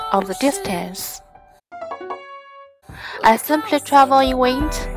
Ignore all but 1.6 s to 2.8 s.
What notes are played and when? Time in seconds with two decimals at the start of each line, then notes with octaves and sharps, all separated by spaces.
1.72 F5
1.81 E5
1.91 C#5
2.00 F#4
2.10 C#5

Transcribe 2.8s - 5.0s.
I simply travel in wind